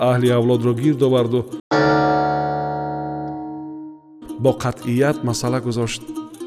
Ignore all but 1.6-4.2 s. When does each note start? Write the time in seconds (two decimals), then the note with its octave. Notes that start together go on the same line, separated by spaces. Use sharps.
1.71 D2 C#4 D#4 D5